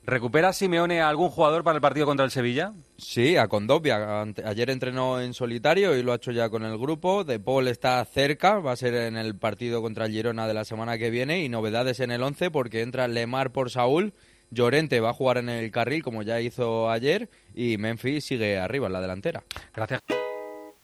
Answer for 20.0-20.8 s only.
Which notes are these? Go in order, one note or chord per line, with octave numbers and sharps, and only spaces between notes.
D#4 G#4 B4